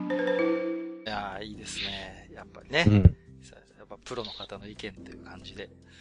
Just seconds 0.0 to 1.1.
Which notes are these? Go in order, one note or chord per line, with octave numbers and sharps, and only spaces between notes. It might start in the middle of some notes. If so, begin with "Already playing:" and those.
Already playing: F#3 B3 D4
C5
B4
C5
E4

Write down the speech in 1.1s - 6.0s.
いやいいですね。やっぱりね。うん。プロの方の意見という感じで、